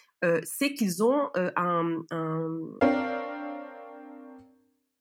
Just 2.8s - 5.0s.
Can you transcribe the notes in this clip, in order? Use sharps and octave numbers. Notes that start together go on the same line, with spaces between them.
C4 D4 A#4 C#5 F5